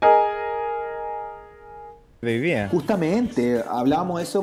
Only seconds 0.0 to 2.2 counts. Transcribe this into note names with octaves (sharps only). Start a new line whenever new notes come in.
G#4 A#4 D#5 G#5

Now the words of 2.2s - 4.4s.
de hoy día. Justamente, hablábamos eso